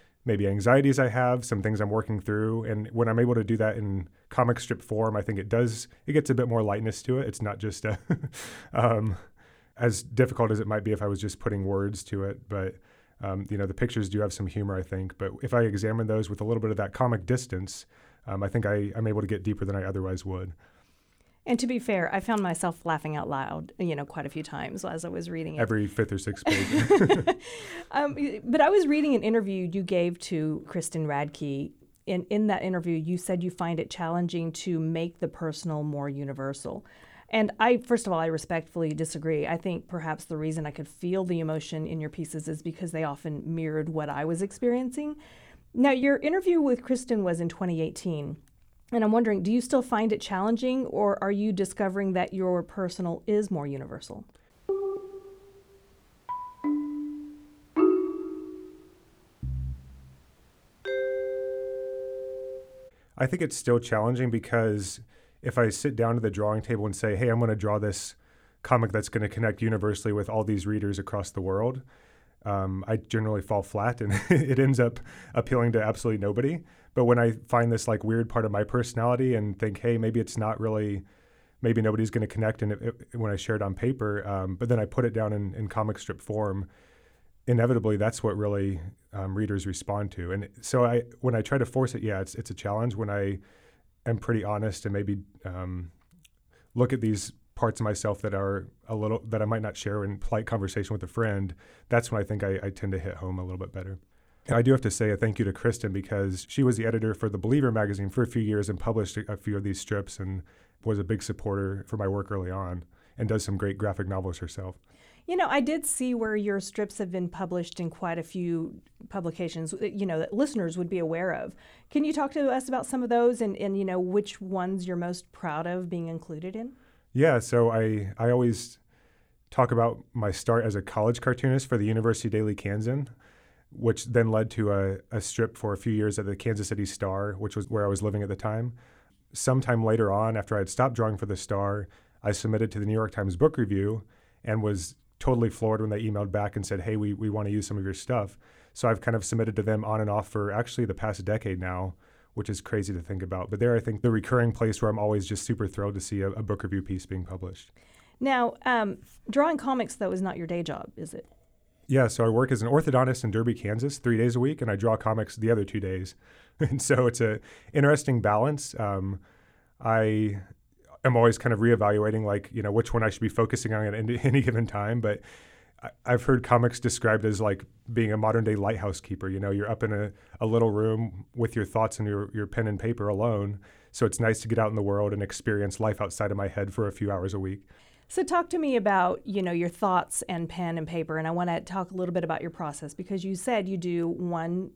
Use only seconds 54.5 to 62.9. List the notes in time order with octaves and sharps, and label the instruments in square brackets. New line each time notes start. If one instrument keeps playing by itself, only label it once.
[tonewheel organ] G4
[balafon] B5
D4
D#4 E4 F#4 G#4
[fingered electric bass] C2
[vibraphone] G4 C5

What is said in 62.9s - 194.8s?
I think it's still challenging because if I sit down to the drawing table and say, hey, I'm going to draw this comic that's going to connect universally with all these readers across the world, um, I generally fall flat and it ends up appealing to absolutely nobody. But when I find this like weird part of my personality and think, hey, maybe it's not really, maybe nobody's going to connect, and it, it, when I share it on paper, um, but then I put it down in, in comic strip form, inevitably that's what really um, readers respond to. And so I when I try to force it, yeah, it's it's a challenge. When I am pretty honest and maybe um, look at these parts of myself that are a little that I might not share in polite conversation with a friend, that's when I think I, I tend to hit home a little bit better. And I do have to say a thank you to Kristen because she was the editor for the Believer magazine for a few years and published a, few of these strips and was a big supporter for my work early on and does some great graphic novels herself. You know, I did see where your strips have been published in quite a few publications, uh, you know, that listeners would be aware of. Can you talk to us about some of those and, and you know, which ones you're most proud of being included in? Yeah, so I, I always talk about my start as a college cartoonist for the University Daily Kansan, which then led to a, a strip for a few years at the Kansas City Star, which was where I was living at the time. Sometime later on, after I had stopped drawing for the Star, I submitted to the New York Times Book Review and was totally floored when they emailed back and said, "Hey, we we want to use some of your stuff." So I've kind of submitted to them on and off for actually the past decade now, which is crazy to think about. But they're I think the recurring place where I'm always just super thrilled to see a, a book review piece being published. Now, um, drawing comics though is not your day job, is it? Yeah, so I work as an orthodontist in Derby, Kansas, three days a week, and I draw comics the other two days. and so it's a interesting balance. Um, I am always kind of reevaluating, like you know, which one I should be focusing on at any, any given time. But I've heard comics described as like being a modern day lighthouse keeper. You know, you're up in a, a little room with your thoughts and your your pen and paper alone. So it's nice to get out in the world and experience life outside of my head for a few hours a week. So talk to me about, you know, your thoughts and pen and paper and I want to talk a little bit about your process because you said you do one